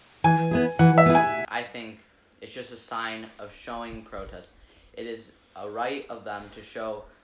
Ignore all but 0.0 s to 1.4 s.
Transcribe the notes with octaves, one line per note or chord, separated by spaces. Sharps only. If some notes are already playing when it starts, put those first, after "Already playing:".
E3 G#5
B3 E4 G#4
E3 F#5
E5
B3 E4 G#4
G#5